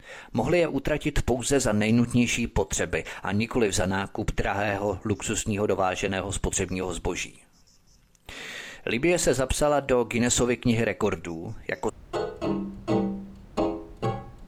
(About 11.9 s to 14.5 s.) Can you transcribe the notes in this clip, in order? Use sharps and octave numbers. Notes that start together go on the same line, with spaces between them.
F4 G#4 A4 B4 D#5
C#2 G2 D#4 E4
F#3 G3 A3 B3 D#4 E4
G#3 A#3 C4 C#4 D#4 E4
B1 A#2 C#5 G5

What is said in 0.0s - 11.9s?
Mohli je utratit pouze za nejnutnější potřeby a nikoli za nákup drahého luxusního dováženého spotřebního zboží. Libie se zapsala do Guinnessovy knihy rekordů jako